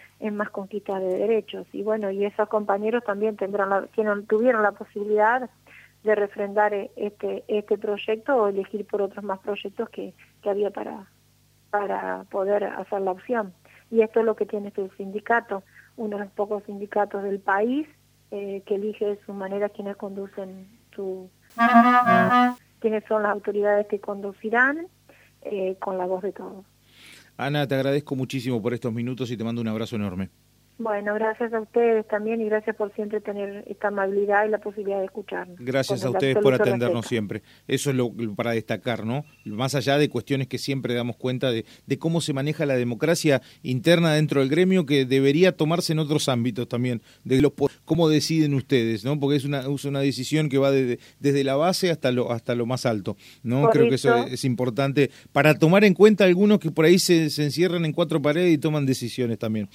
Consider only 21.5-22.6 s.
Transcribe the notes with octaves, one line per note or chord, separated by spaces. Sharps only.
A#3
B3
A#3
B3
B2 F#3 A3 A#3
B3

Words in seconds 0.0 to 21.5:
en, más conquistas de derechos. Y bueno y esos compañeros también tendrán la, tuvieron la posibilidad de refrendar e, este este proyecto o elegir por otros más proyectos que, que había para para poder hacer la opción. Y esto es lo que tiene este sindicato uno de los pocos sindicatos del país eh, que elige de su manera quienes conducen su